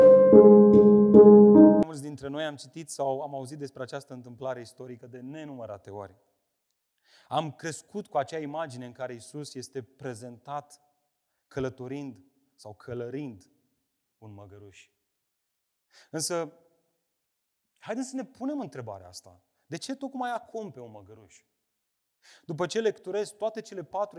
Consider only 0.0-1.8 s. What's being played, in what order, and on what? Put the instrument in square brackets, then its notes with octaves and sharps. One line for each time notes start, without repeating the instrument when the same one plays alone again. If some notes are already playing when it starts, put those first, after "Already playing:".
Already playing: [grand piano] C5
G#3
G#3
G#3
D#4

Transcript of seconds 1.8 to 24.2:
mulți dintre noi am citit sau am auzit despre această întâmplare istorică de nenumărate ori. Am crescut cu acea imagine în care Isus este prezentat călătorind sau călărind un măgăruș. Însă, haideți să ne punem întrebarea asta. De ce tocmai acum pe un măgăruș? După ce lecturez toate cele patru